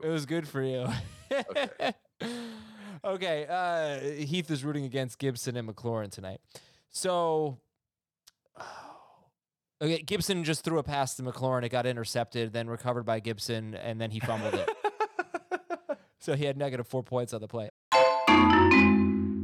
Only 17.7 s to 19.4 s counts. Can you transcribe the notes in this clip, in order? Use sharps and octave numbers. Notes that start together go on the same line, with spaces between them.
C5 E5 G5 A5 C6
F2 A3 B3 D#4 C#6 D#6
F#2 E4
G#3 C4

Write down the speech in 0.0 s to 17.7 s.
It was good for you. okay. Uh, Heath is rooting against Gibson and McLaurin tonight. So, okay, Gibson just threw a pass to McLaurin. It got intercepted, then recovered by Gibson, and then he fumbled it. So he had negative four points on the play.